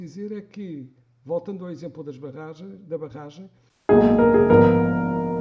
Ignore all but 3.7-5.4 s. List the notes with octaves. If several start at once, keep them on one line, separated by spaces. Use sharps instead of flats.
B1 A#2 G#3 D#4 G#4
A#4
G#4
G#1 G#2 F3 B3 A#4